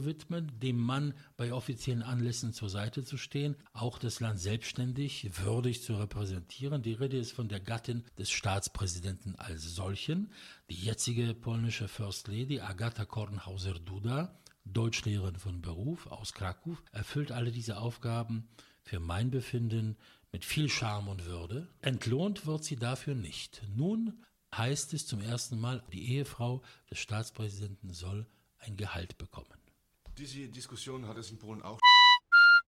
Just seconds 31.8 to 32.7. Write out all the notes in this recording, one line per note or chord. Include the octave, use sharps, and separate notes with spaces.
B5
F6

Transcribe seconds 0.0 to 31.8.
widmen, dem Mann bei offiziellen Anlässen zur Seite zu stehen, auch das Land selbstständig, würdig zu repräsentieren. Die Rede ist von der Gattin des Staatspräsidenten als solchen, die jetzige polnische First Lady Agata Kornhauser-Duda, Deutschlehrerin von Beruf aus Kraków, erfüllt alle diese Aufgaben für mein Befinden mit viel Charme und Würde. Entlohnt wird sie dafür nicht. Nun heißt es zum ersten Mal, die Ehefrau des Staatspräsidenten soll ein Gehalt bekommen. Diese Diskussion hat es in Polen auch